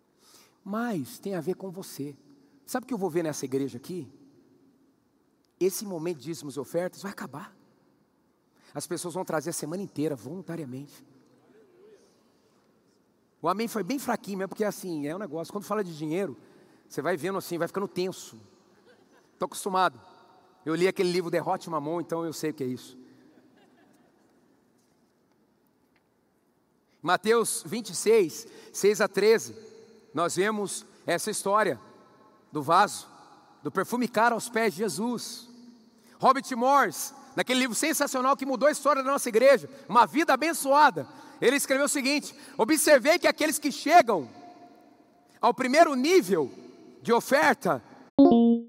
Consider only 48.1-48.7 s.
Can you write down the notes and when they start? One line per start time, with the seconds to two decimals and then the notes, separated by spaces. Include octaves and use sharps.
48.19 C#4
48.25 F4
48.31 A#3